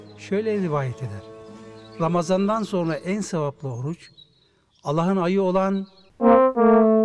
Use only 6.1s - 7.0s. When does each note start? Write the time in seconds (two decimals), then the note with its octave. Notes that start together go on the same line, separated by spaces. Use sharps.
6.22 A#3 C4
6.57 A3 A#3